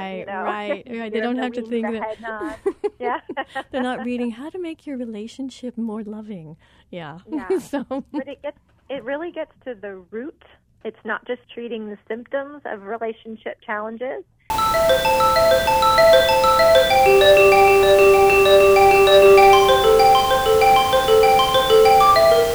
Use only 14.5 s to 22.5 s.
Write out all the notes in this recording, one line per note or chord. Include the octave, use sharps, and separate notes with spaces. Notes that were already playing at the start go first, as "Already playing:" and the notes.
Already playing: A5
E6
E5
C5
A5
E6
E5
C5
A5
E6
E5
C5
A5
E6
E5
C5
G5
G4
D5
G4
G5
G4
D5
G4
G5
G4
D5
G4
G5
G4
D5
G4
G5
C6
C5
A4
G5
C6
C5
A4
G5
C6
C5
A4
G5
C6
C5
A4
G5
D6
E5
A#4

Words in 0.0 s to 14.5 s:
you Right, know? right, right. They don't have to think that-. Yeah. They're not reading how to make your relationship more loving. Yeah. Yeah. so but it gets it really gets to the root. It's not just treating the symptoms of relationship challenges.